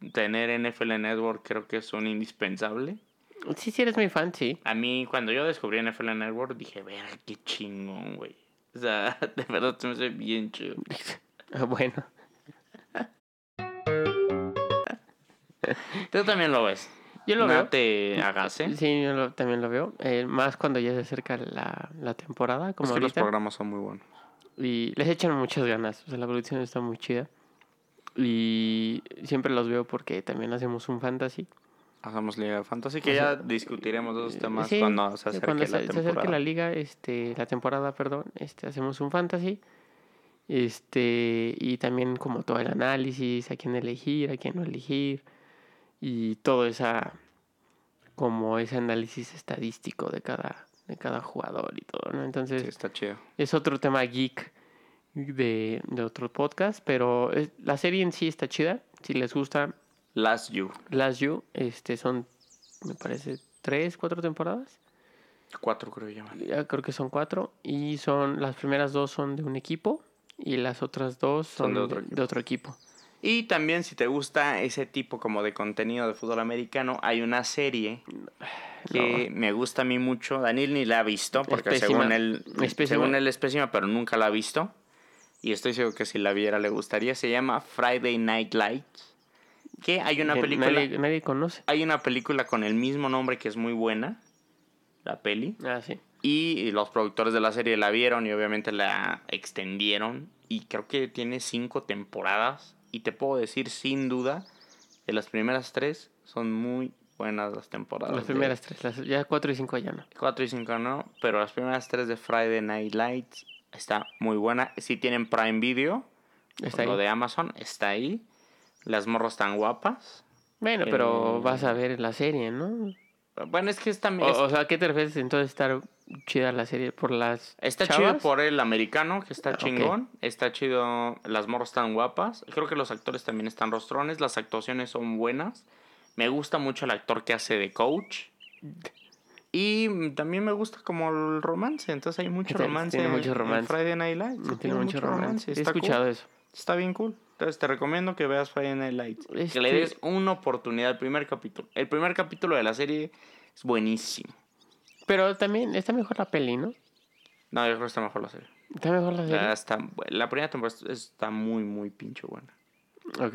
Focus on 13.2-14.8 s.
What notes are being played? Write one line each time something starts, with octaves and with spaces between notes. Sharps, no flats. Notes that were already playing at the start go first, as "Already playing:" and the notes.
F#4
D#3
G4
F#2
C#5
C#5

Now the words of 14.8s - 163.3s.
Tú también lo ves. Yo lo no veo. te hagas, ¿eh? Sí, yo lo- también lo veo. Eh, más cuando ya se acerca la, la temporada, como es que los programas son muy buenos. Y les echan muchas ganas. O sea, la producción está muy chida. Y siempre los veo porque también hacemos un fantasy. Hacemos Liga de Fantasy, que ya discutiremos esos temas Sí, cuando se acerque cuando la se, se temporada. acerque la liga, este, la temporada, perdón, este, hacemos un fantasy. Este, y también como todo el análisis, a quién elegir, a quién no elegir. Y todo esa, como ese análisis estadístico de cada, de cada jugador y todo, ¿no? Entonces, Sí, está chido. es otro tema geek de, de otro podcast, pero es- la serie en sí está chida. Si les gusta Last You. Last You, este, son, me parece, tres, cuatro temporadas. Cuatro creo que llaman. Ya creo que son cuatro. Y son, las primeras dos son de un equipo y las otras dos son, de de, otro de equipo. otro equipo. Y también si te gusta ese tipo como de contenido de fútbol americano, hay una serie que me gusta a mí mucho. Daniel ni la ha visto, porque según él, según él es pésima, pero nunca la ha visto. Y estoy seguro que si la viera le gustaría. Se llama Friday Night Lights. Que hay una película. Nadie, nadie conoce. Hay una película con el mismo nombre que es muy buena. La peli. Ah, sí. Y los productores de la serie la vieron y obviamente la extendieron. Y creo que tiene cinco temporadas. Y te puedo decir sin duda que las primeras tres son muy buenas las temporadas. Las de- primeras tres, las, ya cuatro y cinco ya no. Cuatro y cinco no, pero las primeras tres de Friday Night Lights está muy buena. Si tienen Prime Video, Está lo ahí. de Amazon, está ahí. Las morros están guapas. Bueno, pero Eh, vas a ver la serie, ¿no? Bueno, es que es O, también... o sea, ¿a qué te refieres entonces estar chida la serie por las Está chavas? chido por el americano, que está chingón. Está chido, las morras están guapas. Creo que los actores también están rostrones. Las actuaciones son buenas. Me gusta mucho el actor que hace de coach. Y también me gusta como el romance. Entonces hay mucho Tiene- romance. tiene mucho en romance. Friday Night Lights. No tiene mucho romance. He Está escuchado cool. eso. Está bien cool. Entonces te recomiendo que veas Friday Night Lights. Que Este- le des una oportunidad al primer capítulo. El primer capítulo de la serie es buenísimo. Pero también está mejor la peli, ¿no? No, yo creo que está mejor la serie. Está mejor la serie. La, está, la primera temporada está muy, muy pinche buena. Ok.